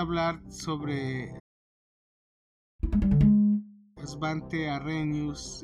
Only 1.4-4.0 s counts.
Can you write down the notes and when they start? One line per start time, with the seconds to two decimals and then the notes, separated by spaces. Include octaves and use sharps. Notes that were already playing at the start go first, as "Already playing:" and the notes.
2.83 E4
2.92 G#3
3.02 G3
3.11 D3
3.21 G#3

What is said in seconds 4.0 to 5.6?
Svante Arrhenius,